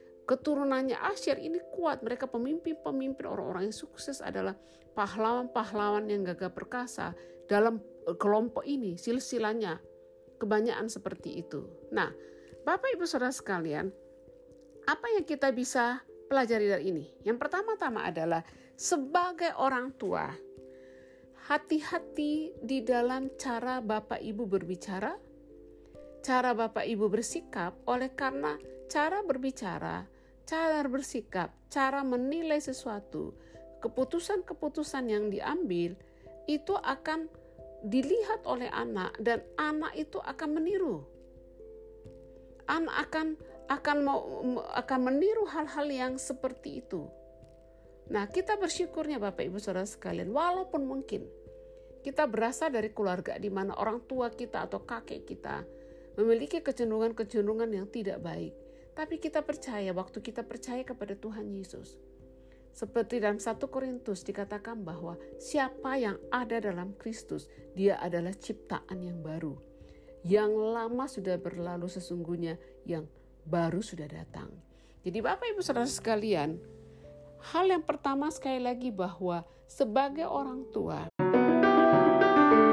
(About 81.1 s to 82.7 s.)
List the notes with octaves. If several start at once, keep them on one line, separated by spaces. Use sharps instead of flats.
F#3
B3
E4
G4
E4
F#3
E4
G4
D4
A3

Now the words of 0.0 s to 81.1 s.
keturunannya Asyir ini kuat. Mereka pemimpin-pemimpin orang-orang yang sukses adalah pahlawan-pahlawan yang gagah perkasa dalam kelompok ini silsilanya kebanyakan seperti itu. Nah, Bapak Ibu Saudara sekalian, apa yang kita bisa pelajari dari ini? Yang pertama-tama adalah sebagai orang tua, hati-hati di dalam cara Bapak Ibu berbicara, cara Bapak Ibu bersikap oleh karena cara berbicara, cara bersikap, cara menilai sesuatu, keputusan-keputusan yang diambil itu akan dilihat oleh anak dan anak itu akan meniru. Anak akan akan mau akan meniru hal-hal yang seperti itu. Nah, kita bersyukurnya Bapak Ibu Saudara sekalian, walaupun mungkin kita berasal dari keluarga di mana orang tua kita atau kakek kita memiliki kecenderungan-kecenderungan yang tidak baik, tapi kita percaya waktu kita percaya kepada Tuhan Yesus, seperti dalam 1 Korintus dikatakan bahwa siapa yang ada dalam Kristus, dia adalah ciptaan yang baru. Yang lama sudah berlalu sesungguhnya, yang baru sudah datang. Jadi Bapak Ibu Saudara sekalian, hal yang pertama sekali lagi bahwa sebagai orang tua,